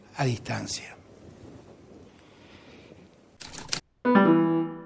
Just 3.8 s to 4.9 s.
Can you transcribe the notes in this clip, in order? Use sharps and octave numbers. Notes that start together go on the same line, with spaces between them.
B3
G3
E3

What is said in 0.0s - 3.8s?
a distancia.